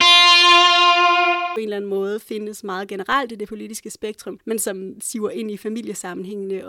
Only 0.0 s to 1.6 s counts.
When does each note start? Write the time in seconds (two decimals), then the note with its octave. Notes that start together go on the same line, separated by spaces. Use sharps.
0.01 F4